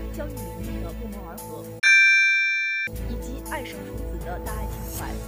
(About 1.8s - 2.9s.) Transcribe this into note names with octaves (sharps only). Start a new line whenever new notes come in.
G6 A6 D7